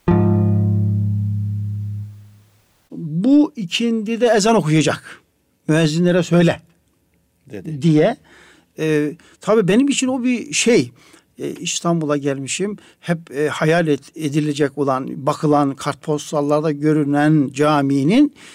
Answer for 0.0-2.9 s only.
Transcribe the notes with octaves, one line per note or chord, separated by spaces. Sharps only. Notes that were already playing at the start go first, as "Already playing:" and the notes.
G#2 F3